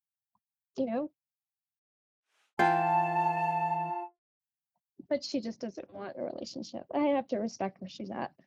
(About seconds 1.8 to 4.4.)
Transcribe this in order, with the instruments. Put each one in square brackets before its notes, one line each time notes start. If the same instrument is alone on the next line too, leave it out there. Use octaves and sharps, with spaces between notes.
[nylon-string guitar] E3 G5 [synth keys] F4 [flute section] A5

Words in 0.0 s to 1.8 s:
you know